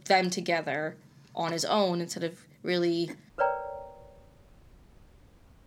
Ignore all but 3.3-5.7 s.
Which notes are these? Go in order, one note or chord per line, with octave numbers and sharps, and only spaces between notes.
A#4 B4 C#5 D5 G5 A#5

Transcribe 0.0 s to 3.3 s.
them together on his own instead of really